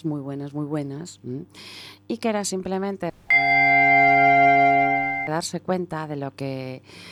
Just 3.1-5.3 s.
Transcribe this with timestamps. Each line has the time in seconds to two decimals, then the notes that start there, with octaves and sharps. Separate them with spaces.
3.30 C#3 F5 G5 C7